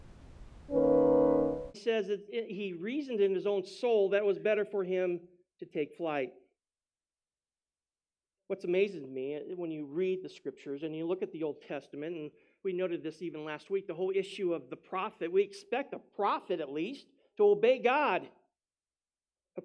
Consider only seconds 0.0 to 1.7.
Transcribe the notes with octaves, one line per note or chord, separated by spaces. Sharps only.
D#3 A#3 C#4 B4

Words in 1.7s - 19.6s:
says that he reasoned in his own soul that it was better for him to take flight. What's amazing to me uh, when you read the scriptures and you look at the Old Testament, and we noted this even last week, the whole issue of the prophet, we expect a prophet at least to obey God. Of